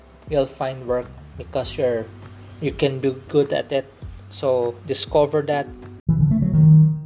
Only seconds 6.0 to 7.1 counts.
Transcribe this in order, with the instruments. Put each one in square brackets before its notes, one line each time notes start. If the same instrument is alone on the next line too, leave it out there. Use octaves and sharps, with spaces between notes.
[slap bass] E3
D3
A3
F#3
D#3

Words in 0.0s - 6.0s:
you'll find work because you're you can be good at it. So discover that,